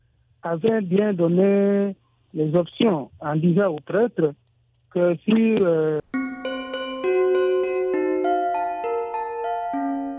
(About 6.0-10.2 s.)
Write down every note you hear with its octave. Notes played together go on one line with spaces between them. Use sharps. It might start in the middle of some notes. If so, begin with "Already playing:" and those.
C4
C5
C5
F#4
C5
F#4
D#4
F5
A5
A#4
A5
F5
C#4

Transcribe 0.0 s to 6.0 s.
avait bien donné les options en disant aux prêtres que si